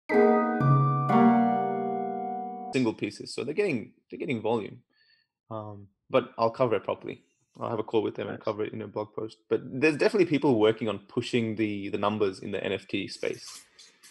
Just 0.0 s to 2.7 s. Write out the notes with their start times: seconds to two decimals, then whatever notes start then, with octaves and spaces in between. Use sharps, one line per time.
0.09 A#3 B3 D#4 G#4 B6
0.60 C#3 D6
1.09 G3 A#3 F5 F#5 C#6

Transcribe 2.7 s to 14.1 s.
single pieces. So they're getting they're getting volume. Um, but I'll cover it properly. I'll have a call with them and Nice. cover it in a blog post. But there's definitely people working on pushing the the numbers in the NFT space.